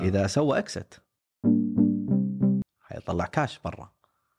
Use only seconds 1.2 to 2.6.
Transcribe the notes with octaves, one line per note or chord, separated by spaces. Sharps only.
A2 G3 A#3 D4
A2 G3 A#3 D4
C3 G3 C4
C3 G3 C4